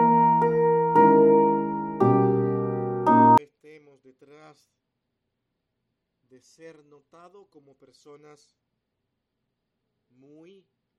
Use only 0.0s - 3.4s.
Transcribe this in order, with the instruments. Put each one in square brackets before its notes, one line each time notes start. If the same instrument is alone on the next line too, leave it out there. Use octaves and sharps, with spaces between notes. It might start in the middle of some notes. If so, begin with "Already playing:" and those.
Already playing: [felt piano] E3 A#3 E4 [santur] A#4
[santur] A#4
[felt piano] D#3 G#3 C#4 E4 [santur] A#4
[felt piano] B2 G3 C#4 [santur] G4
[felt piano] A#2 A#3 C#4 [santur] D#4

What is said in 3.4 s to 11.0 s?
estemos detrás de ser notado como personas muy